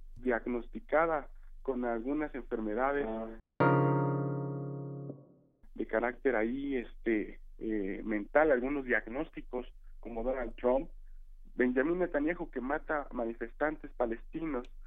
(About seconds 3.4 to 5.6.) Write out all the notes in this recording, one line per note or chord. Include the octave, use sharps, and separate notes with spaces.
C#3 F3 D4 D#4 A#4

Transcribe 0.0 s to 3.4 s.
diagnosticada con algunas enfermedades ah.